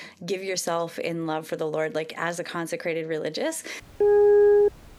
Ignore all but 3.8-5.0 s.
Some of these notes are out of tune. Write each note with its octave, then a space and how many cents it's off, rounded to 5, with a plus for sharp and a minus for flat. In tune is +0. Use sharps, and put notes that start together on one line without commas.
G#4 -15